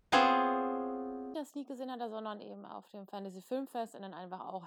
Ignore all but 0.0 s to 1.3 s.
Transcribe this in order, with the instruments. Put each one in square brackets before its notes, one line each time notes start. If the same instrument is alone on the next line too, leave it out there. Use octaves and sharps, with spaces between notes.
[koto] B3 C4 F4 G#4 C5 C#5